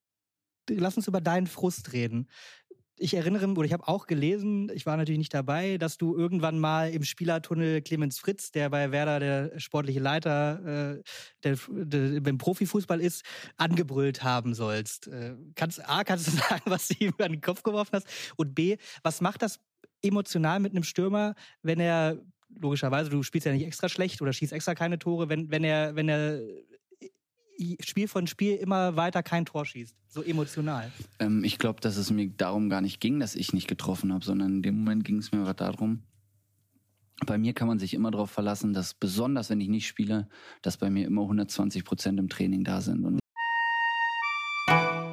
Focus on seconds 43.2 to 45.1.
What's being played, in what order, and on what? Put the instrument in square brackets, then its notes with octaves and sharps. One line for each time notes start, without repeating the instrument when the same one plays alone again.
[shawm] A#5
D6
[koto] E3 F#4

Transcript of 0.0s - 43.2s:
lass uns über deinen Frust reden ich erinnere oder ich habe auch gelesen, ich war natürlich nicht dabei, dass du irgendwann mal im Spielertunnel Clemens Fritz, der bei Werder der sportliche Leiter äh, der, der, beim Profifußball ist, angebrüllt haben sollst. Äh, kannst, A, kannst du sagen, was du ihm an den Kopf geworfen hast? Und B, was macht das emotional mit einem Stürmer, wenn er logischerweise, du spielst ja nicht extra schlecht oder schießt extra keine Tore, wenn, wenn er, wenn er Spiel von Spiel immer weiter kein Tor schießt. So emotional. Ähm, ich glaube, dass es mir darum gar nicht ging, dass ich nicht getroffen habe, sondern in dem Moment ging es mir darum, bei mir kann man sich immer darauf verlassen, dass besonders wenn ich nicht spiele, dass bei mir immer 120 Prozent im Training da sind und mhm.